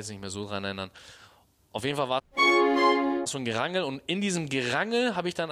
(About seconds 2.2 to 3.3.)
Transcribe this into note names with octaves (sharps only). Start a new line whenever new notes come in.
C#4 F4 G#4 C#6
C6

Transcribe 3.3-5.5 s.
es so ein Gerangel und in diesem Gerangel habe ich dann